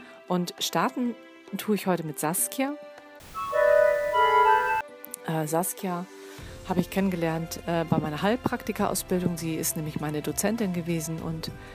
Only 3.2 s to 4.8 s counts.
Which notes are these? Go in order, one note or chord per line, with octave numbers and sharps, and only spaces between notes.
C#6 E6
B4 D5 D#5
G#4 A4 B5 F6
B4 A5 G6